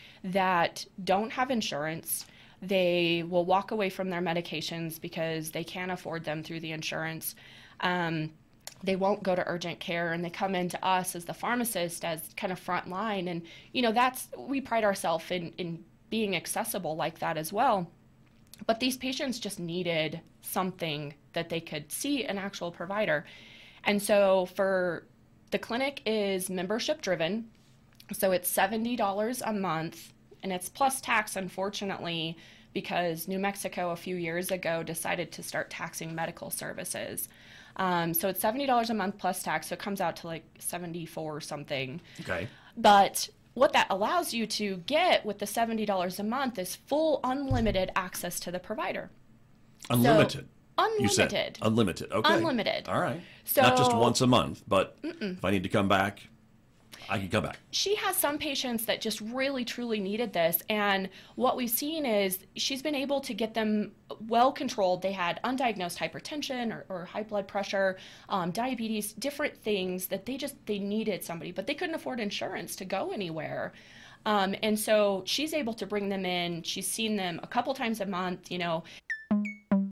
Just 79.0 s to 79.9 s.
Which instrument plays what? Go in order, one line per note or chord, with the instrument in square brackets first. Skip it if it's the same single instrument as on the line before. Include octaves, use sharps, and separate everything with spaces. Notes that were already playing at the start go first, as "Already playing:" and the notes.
[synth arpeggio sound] A6
G#3
C#7
G3